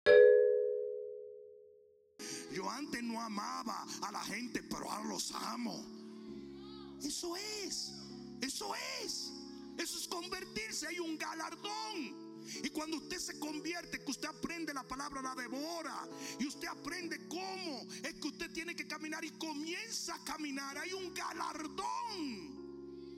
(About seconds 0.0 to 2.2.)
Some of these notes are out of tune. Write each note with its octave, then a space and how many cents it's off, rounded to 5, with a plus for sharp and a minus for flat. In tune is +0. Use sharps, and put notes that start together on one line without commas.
G#4 +25 B4 +0 D5 +0